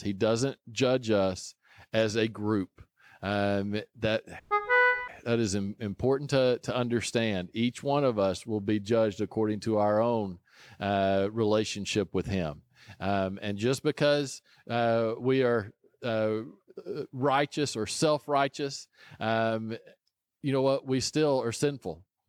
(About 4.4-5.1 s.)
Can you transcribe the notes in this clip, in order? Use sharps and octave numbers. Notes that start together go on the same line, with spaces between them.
G#4
B4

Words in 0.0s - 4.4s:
He doesn't judge us as a group. Um, that